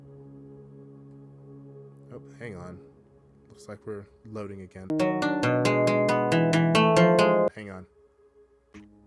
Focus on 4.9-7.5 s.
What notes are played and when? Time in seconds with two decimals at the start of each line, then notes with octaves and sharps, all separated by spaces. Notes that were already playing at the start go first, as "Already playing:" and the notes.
Already playing: D#3
4.99 F#3
5.22 D4
5.43 B2
5.65 G#3
5.87 G#3
6.09 B3
6.32 E3
6.53 E3
6.75 A3
6.96 F3
7.19 G#3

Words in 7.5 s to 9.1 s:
Hang on.